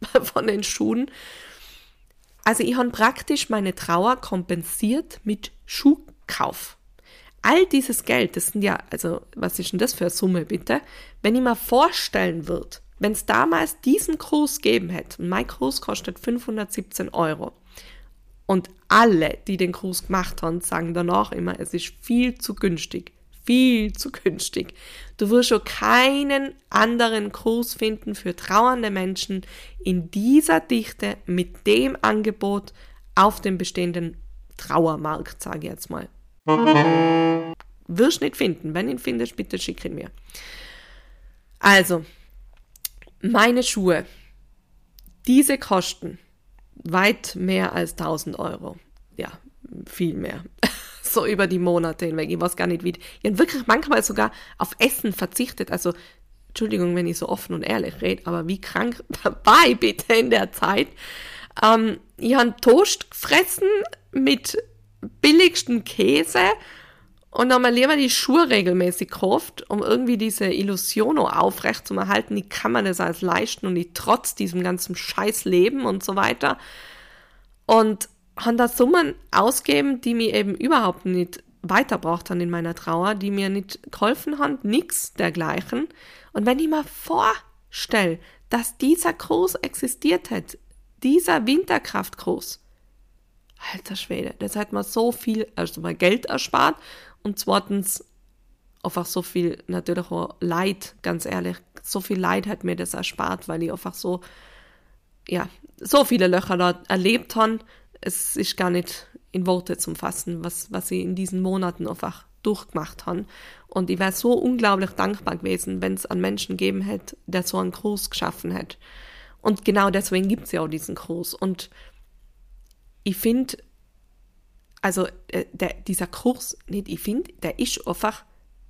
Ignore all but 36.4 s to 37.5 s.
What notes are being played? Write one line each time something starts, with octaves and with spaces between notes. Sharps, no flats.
D#3
A#3
D#4
D3
E3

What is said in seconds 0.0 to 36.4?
von den Schuhen. Also ich habe praktisch meine Trauer kompensiert mit Schuh Kauf. All dieses Geld, das sind ja, also was ist denn das für eine Summe bitte? Wenn ich mir vorstellen würde, wenn es damals diesen Kurs geben hätte, mein Kurs kostet 517 Euro, und alle, die den Kurs gemacht haben, sagen danach immer, es ist viel zu günstig. Viel zu günstig. Du wirst schon keinen anderen Kurs finden für trauernde Menschen in dieser Dichte mit dem Angebot auf dem bestehenden Trauermarkt, sage ich jetzt mal.